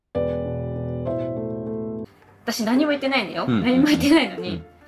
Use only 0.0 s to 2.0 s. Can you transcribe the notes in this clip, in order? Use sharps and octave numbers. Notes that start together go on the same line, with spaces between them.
E1 B4 D5
B2
B2
A2 C5 E5
A3
A3